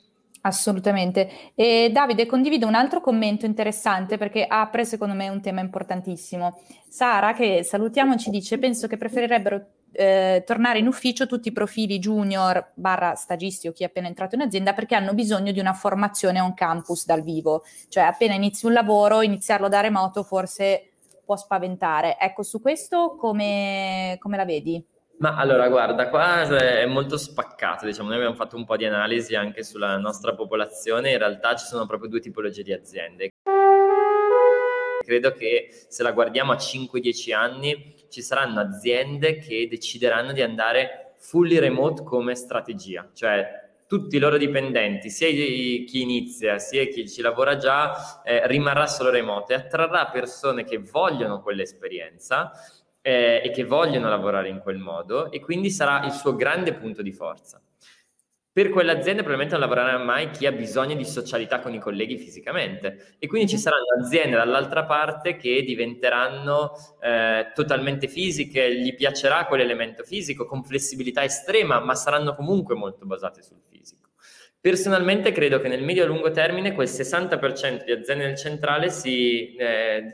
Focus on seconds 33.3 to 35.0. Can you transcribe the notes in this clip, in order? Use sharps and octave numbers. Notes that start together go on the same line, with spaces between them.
G4
G#4
B4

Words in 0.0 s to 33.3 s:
Assolutamente. E Davide, condivido un altro commento interessante perché apre secondo me un tema importantissimo. Sara, che salutiamo, ci dice, penso che preferirebbero eh, tornare in ufficio tutti i profili junior barra stagisti o chi è appena entrato in azienda perché hanno bisogno di una formazione on campus dal vivo. Cioè appena inizi un lavoro, iniziarlo da remoto forse può spaventare. Ecco, su questo come, come la vedi? Ma allora, guarda, qua è molto spaccato, diciamo, noi abbiamo fatto un po' di analisi anche sulla nostra popolazione, in realtà ci sono proprio due tipologie di aziende.